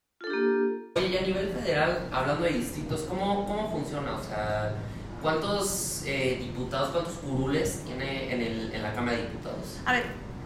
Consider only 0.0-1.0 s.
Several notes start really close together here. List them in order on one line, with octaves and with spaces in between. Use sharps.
F4 A4 D4 G4 A#3